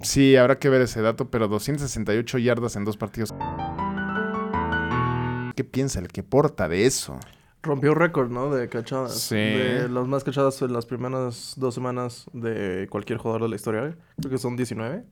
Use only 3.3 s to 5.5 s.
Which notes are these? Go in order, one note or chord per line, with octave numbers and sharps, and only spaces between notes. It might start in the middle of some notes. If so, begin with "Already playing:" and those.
Already playing: F#1
E2 A5
G5
G3 B5
F#6
E6
A3 F#6
C#6
E2 B5
F#6
B2 C#6